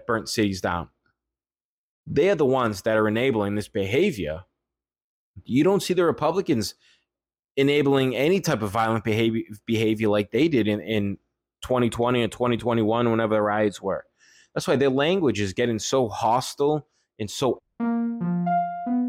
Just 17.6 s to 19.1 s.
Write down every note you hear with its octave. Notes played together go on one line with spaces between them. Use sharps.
A#3
F3
F5
B3